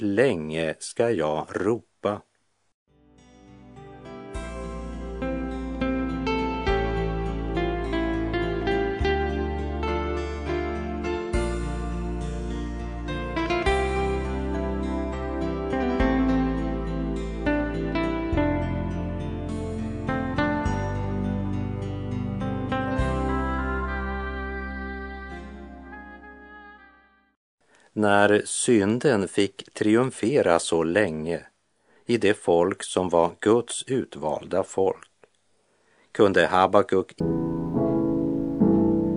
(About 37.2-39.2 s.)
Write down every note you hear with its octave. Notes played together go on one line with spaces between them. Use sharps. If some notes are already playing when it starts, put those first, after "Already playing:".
Already playing: E2 C#3 E3 G3 B3
C#3 E3 A3 C#4 E4
G2 E3 A3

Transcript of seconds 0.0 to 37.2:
länge ska jag ropa? När synden fick triumfera så länge i det folk som var Guds utvalda folk kunde Habakuk